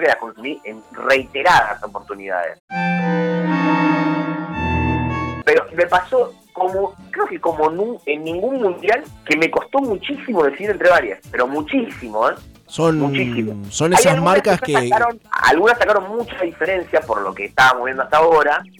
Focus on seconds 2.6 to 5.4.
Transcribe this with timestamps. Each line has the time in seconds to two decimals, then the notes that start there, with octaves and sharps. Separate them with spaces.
2.71 F3 G5 A5
3.00 E3 F3 D#4 B4
3.48 C#4 A5
4.53 E2 B2 D#3 A5
5.10 C#5